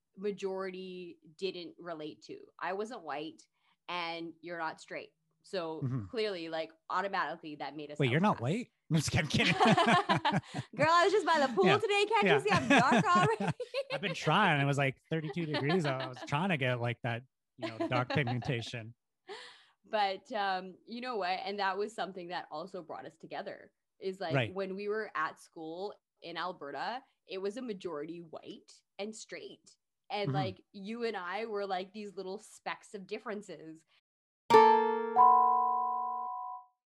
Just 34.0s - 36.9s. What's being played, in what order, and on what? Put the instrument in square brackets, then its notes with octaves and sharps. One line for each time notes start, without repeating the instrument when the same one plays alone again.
[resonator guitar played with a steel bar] A#3 A4
[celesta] F#5 B5 C6